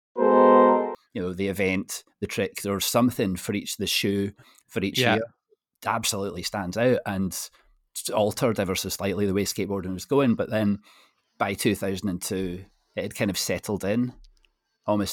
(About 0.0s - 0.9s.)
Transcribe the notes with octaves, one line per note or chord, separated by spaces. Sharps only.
G#3 B3 F#4 A4 A#4 C5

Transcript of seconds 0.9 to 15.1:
you know, the event, the trick. There's something for each the shoe for each Yeah. year. Absolutely stands out and altered ever so slightly the way skateboarding was going. But then by 2002, it had kind of settled in. Almost